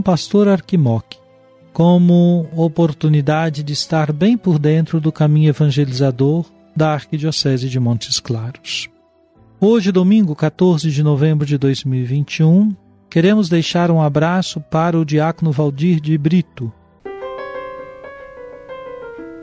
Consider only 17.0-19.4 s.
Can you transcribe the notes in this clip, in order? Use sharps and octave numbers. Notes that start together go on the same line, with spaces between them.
G4
C5
C#5
C5
C5
C#5
C5
B4
C#5
C5
B4
A#4
E4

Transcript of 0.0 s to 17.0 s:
Pastor Arquimoc, como oportunidade de estar bem por dentro do caminho evangelizador da Arquidiocese de Montes Claros. Hoje, domingo 14 de novembro de 2021, queremos deixar um abraço para o diácono Valdir de Brito,